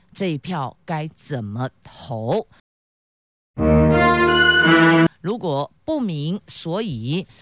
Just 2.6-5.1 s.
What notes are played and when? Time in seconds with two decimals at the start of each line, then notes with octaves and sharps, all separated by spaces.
3.58 D#2
3.92 F4
4.30 F#6
4.64 E3